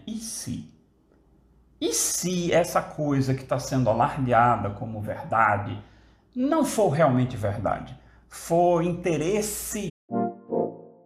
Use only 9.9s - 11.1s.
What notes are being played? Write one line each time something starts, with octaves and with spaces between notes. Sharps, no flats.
A#2 G3 A#3 D4 F4
A1 A2 F3 A#3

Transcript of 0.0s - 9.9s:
e se? E se essa coisa que está sendo alardeada como verdade não for realmente verdade? For interesse